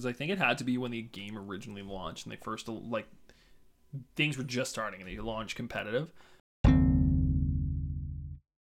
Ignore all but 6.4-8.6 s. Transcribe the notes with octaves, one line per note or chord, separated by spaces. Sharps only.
F#1 D#2 C4